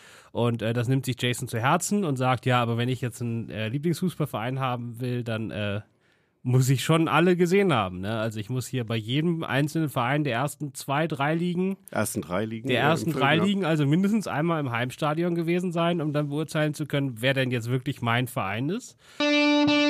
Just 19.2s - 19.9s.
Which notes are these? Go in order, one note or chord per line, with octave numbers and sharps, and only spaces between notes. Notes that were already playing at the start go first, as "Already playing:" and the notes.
Already playing: D4
D4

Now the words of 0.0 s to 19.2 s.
Und äh, das nimmt sich Jason zu Herzen und sagt, ja, aber wenn ich jetzt einen äh, Lieblingsfußballverein haben will, dann äh, muss ich schon alle gesehen haben. Ne? Also ich muss hier bei jedem einzelnen Verein der ersten zwei, drei Ligen, ersten drei Ligen, der ersten drei Film, Ligen, also mindestens einmal im Heimstadion gewesen sein, um dann beurteilen zu können, wer denn jetzt wirklich mein Verein ist.